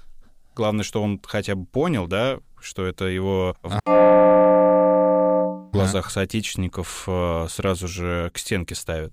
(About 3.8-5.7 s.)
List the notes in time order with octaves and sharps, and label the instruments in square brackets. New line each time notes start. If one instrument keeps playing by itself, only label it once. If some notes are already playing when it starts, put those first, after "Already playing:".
[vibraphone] F#3 D4 C5 D#5 A5 D6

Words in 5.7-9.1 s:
глазах соотечественников э, сразу же к стенке ставят.